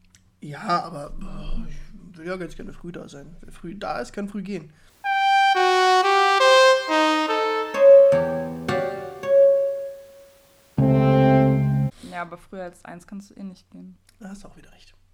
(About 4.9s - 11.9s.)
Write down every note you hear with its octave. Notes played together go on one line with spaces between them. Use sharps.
G5
F#4
G4
C5
D#4
A4
C5 C#5 D#5
E2 G4
F#4 G4 D5 F5 F#5
C#5
C#2 C3 A3 C4